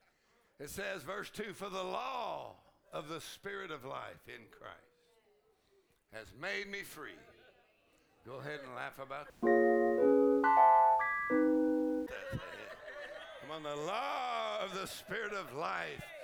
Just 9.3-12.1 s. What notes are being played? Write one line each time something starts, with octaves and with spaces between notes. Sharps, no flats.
A#3 F4 G#4 C#5 F5 A#6
C#4 G#4 B4
A5 C6 D6 F#6 B6
C5 E5 F#5 G#5 A5
D6 G#6 B6
C4 D#4 B4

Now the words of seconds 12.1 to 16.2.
that. Come on, the law of the Spirit of life